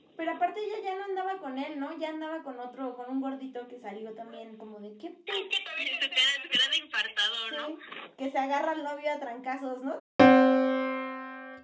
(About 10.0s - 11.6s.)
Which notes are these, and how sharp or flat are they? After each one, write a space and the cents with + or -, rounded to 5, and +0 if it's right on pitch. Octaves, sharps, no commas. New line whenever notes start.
C4 +0 D5 -35 F#5 +10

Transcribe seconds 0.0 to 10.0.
Pero aparte ella ya no andaba con él, ¿no? Ya andaba con otro, con un gordito que salió también como de qué Es que también cara, su cara de infartado, ¿no? Sí, que se agarra al novio a trancazos, ¿no?